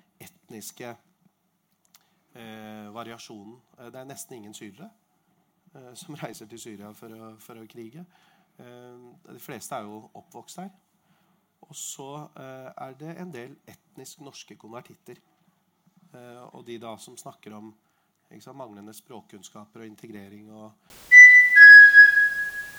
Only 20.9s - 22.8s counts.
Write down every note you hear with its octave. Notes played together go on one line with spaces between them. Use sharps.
B6
G#6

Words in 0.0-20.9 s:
etniske variasjonen. det er nesten ingen syrere. Eh, som reiser til Syria for å, for å krige. Eh, de fleste er jo oppvokst her. Og så är er det en del etnisk norske konvertitter. Og de da som snakker om sant, manglende språkkunnskaper og integrering og,